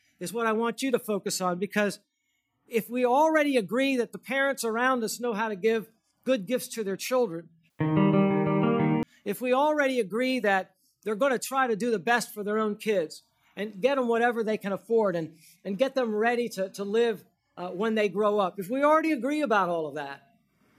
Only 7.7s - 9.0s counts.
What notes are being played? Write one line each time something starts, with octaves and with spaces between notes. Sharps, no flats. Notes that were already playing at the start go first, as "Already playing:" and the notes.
D#3
G3
G3
D#3
G3
A#3
D#3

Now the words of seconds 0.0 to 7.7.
is what I want you to focus on because if we already agree that the parents around us know how to give good gifts to their children,